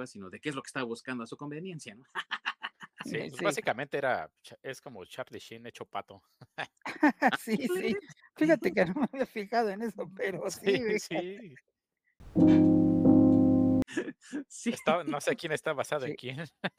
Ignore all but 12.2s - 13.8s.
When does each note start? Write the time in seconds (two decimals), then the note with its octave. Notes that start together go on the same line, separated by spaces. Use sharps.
12.35 G#2 F3 C4 D#4
13.05 G#2 F3 C4 D#4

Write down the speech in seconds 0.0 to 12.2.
sino de qué es lo que está buscando a su conveniencia, ¿no? Sí, pues básicamente era, es como Charlie Sheen hecho pato. sí, sí. Fíjate que no me había fijado en eso, pero sí. Sí,